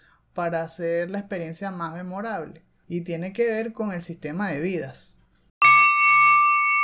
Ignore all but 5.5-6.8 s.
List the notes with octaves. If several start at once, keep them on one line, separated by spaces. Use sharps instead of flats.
D6 C#7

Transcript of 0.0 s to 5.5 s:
para hacer la experiencia más memorable y tiene que ver con el sistema de vidas